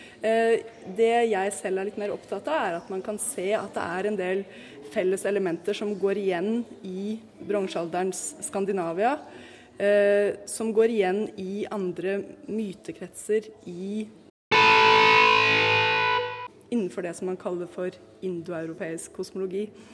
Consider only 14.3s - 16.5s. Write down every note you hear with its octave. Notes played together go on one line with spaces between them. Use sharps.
A4 B4